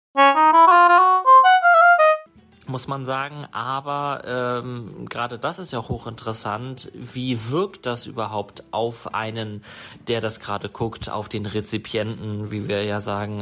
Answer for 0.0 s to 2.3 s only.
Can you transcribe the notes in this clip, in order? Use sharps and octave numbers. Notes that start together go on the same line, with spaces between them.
C#4
D#4
E4
F#4
F4
F4
F#4
C5
F#5
F5
E5
F5
D#5